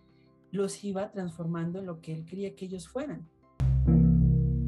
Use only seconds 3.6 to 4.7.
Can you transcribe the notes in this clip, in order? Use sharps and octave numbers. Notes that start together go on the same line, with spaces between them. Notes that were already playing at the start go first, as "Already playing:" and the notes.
Already playing: C2
C3 E3 A#3
C2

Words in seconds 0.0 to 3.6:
los iba transformando en lo que él quería que ellos fueran.